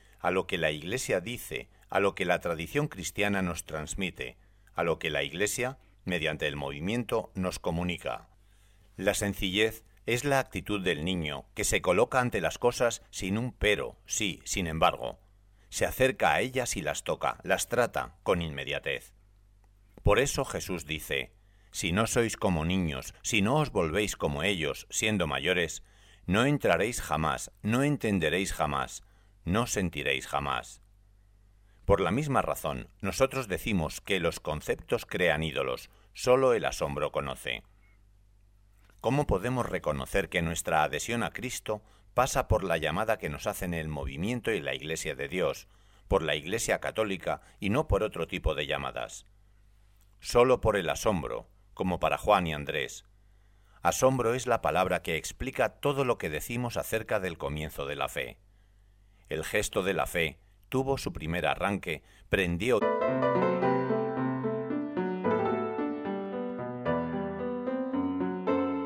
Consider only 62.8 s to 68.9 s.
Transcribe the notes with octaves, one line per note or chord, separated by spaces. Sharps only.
A3 B4 D5
C5 E5
C3
B4 D5
F#3
A4 C5
C3 G4 B4
A3
C3
A3
D4
F#3
A2 B4
A4
G4
F#4 A4
A3
D4
G3
B3
B2
E2 B4 D5
G3
B3
C4
F#2
F#3
F#2 A4 C5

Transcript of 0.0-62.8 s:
a lo que la Iglesia dice, a lo que la tradición cristiana nos transmite, a lo que la Iglesia, mediante el movimiento, nos comunica. La sencillez es la actitud del niño, que se coloca ante las cosas sin un pero, sí, sin embargo, se acerca a ellas y las toca, las trata con inmediatez. Por eso Jesús dice, Si no sois como niños, si no os volvéis como ellos, siendo mayores, no entraréis jamás, no entenderéis jamás, no sentiréis jamás. Por la misma razón, nosotros decimos que los conceptos crean ídolos, sólo el asombro conoce. ¿Cómo podemos reconocer que nuestra adhesión a Cristo pasa por la llamada que nos hacen el movimiento y la Iglesia de Dios, por la Iglesia católica y no por otro tipo de llamadas. Solo por el asombro, como para Juan y Andrés. Asombro es la palabra que explica todo lo que decimos acerca del comienzo de la fe. El gesto de la fe tuvo su primer arranque, prendió